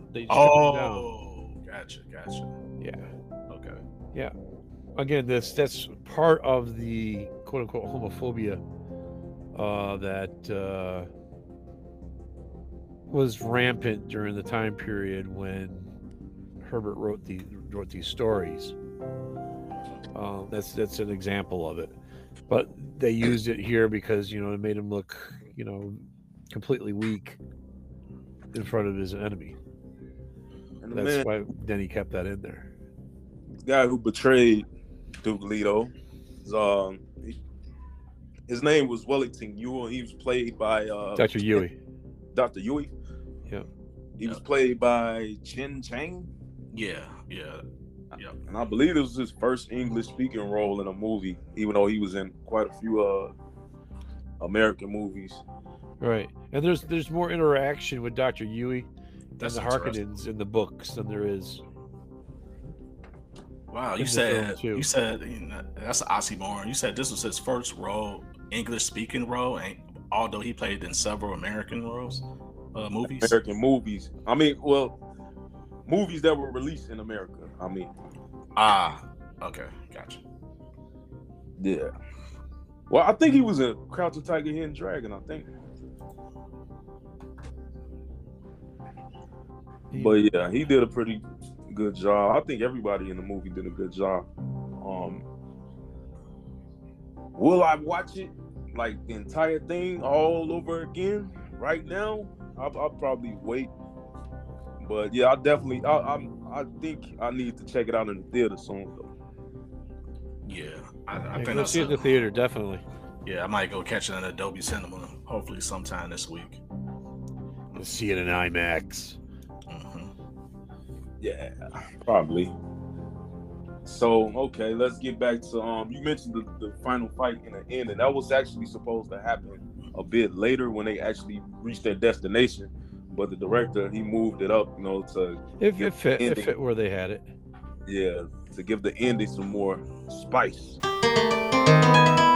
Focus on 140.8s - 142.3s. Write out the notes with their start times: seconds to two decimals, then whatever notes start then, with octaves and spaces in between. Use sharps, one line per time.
140.83 G4
141.03 A#3
141.16 A3
141.31 D5
141.52 C4
141.66 D#3
141.82 B3
141.94 G#5
142.06 E5
142.17 E4